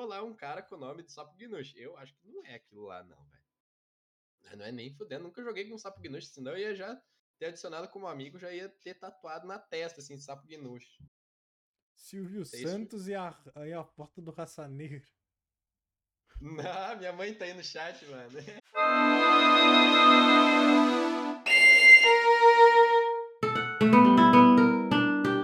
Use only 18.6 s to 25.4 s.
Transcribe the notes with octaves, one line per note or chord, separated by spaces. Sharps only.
B3 D4 E4 A4 C5 D#5 D#6
C7 F7
A#4
A4
F#5
A3
B3
G3
E4
B3
A#4
D4
G4